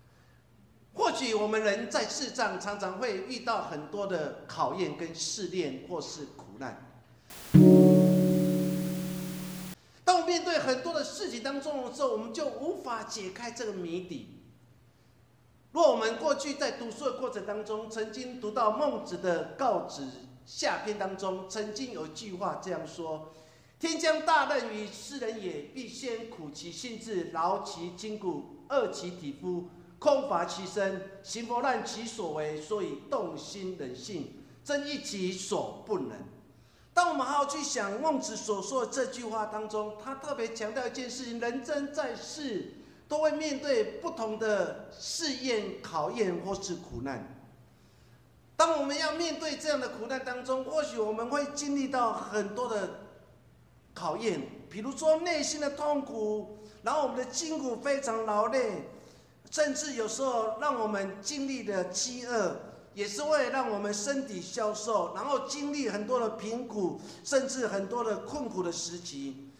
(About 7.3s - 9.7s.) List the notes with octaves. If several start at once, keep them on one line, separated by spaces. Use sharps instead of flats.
D3 F#3 D#4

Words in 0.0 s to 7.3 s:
或许我们人在世上常常会遇到很多的考验跟试炼，或是苦难。